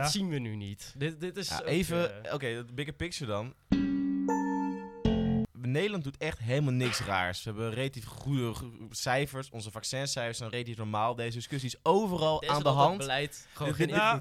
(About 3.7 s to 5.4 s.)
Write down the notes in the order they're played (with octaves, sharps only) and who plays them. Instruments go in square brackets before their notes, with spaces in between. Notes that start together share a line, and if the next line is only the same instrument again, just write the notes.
[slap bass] G3 C#4
[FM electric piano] A#4 A5
[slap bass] F1 [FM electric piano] A3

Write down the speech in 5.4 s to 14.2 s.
Nederland doet echt helemaal niks raars. We hebben relatief goede go- cijfers. Onze vaccincijfers zijn relatief normaal. Deze discussies overal deze aan de dat hand. Beleid gewoon invloed.